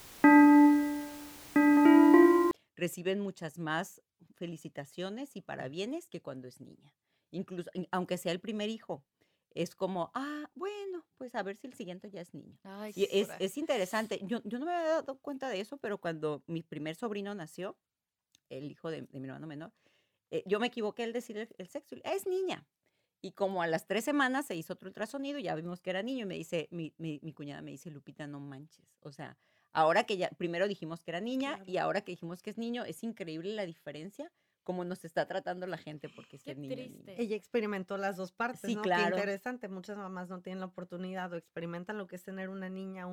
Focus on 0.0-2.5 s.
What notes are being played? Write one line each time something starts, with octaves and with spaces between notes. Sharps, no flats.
D4
D4
D4
E4
F4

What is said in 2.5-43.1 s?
reciben muchas más felicitaciones y parabienes que cuando es niña. Incluso, in- aunque sea el primer hijo, es como, ah, bueno, pues a ver si el siguiente ya es niño. Ay, Y es, interesante. Yo, yo no me había dado cuenta de eso, pero cuando mi primer sobrino nació, el hijo de, de mi hermano menor, eh, yo me equivoqué al decir el, el sexo. Es niña. Y como a las tres semanas se hizo otro ultrasonido, ya vimos que era niño. Y me dice, mi, mi, mi cuñada me dice, Lupita, no manches. O sea, ahora que ya, primero dijimos que era niña Claro. y ahora que dijimos que es niño, es increíble la diferencia, como nos está tratando la gente porque Qué ser niño. triste. Ella experimentó las dos partes, Sí, ¿no? claro. Qué interesante. Muchas mamás no tienen la oportunidad o experimentan lo que es tener una niña o